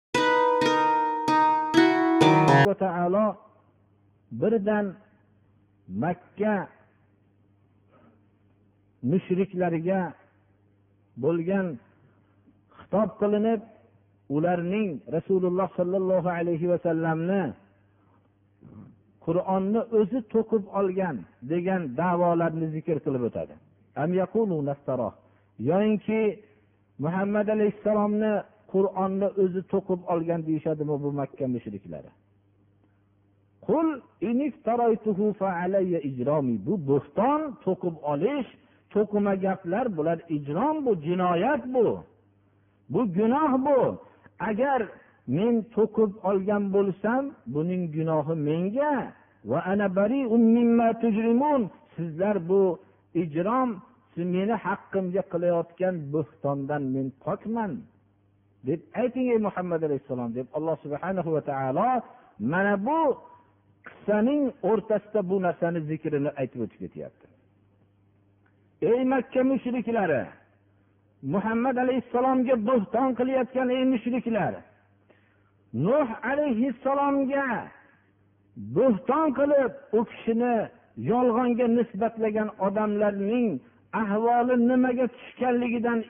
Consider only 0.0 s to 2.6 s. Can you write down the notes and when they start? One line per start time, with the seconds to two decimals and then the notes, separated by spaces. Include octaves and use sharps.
0.14 D#4 B4
0.61 D#4 A#4
1.28 D#4
1.74 E4 F#4
2.21 D#3 F#3 D6
2.48 C#3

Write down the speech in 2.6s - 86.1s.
va taolo birdan makka mushriklariga bo'lgan xitob qilinib ularning rasululloh sollallohu alayhi vasallamni qur'onni o'zi to'qib olgan degan davolarni zikr qilib o'tadi. Yoyinki muhammad alayhissalomni qur'onni o'zi to'qib olgan deyishadimi bu makka mushriklari? Bu bo'xton to'qib olish to'qima gaplar bular ijrom bu jinoyat bu. Bu gunoh bu. Agar men to'qib olgan bo'lsam buning gunohi menga va ana sizlar bu ijrom meni haqqimga qilayotgan bo'xtondan men pokman deb ayting ey muhammad alayhissalom deb alloh subhanahu va taolo mana bu qissaning o'rtasida bu narsani zikrini aytib o'tib ketyapti. Ey makka mushriklari muhammad alayhissalomga bo'xton qilayotgan ey mushriklar nuh alayhissalomga bo'xton qilib u kishini yolg'onga nisbatlagan odamlarning ahvoli nimaga tushganligidan